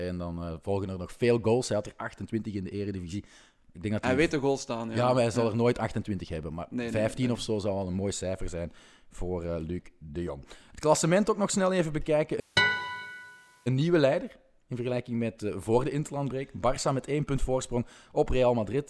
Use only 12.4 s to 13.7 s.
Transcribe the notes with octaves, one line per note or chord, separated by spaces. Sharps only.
F#5 B5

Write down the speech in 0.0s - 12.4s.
En dan eh, volgen er nog veel goals. Hij had er 28 in de eredivisie. Ik denk dat Hij weet de goal staan. Ja, Ja, maar hij zal Ja. er nooit 28 hebben. Maar Nee, nee, 15 nee. of zo zal al een mooi cijfer zijn voor eh, Luc de Jong. Het klassement ook nog snel even bekijken.